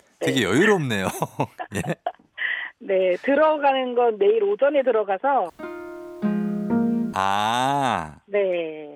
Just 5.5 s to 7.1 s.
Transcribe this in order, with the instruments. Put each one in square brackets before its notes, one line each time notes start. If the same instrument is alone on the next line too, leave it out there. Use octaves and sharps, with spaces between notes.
[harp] D#4 F4
F3 G#3
[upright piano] A#3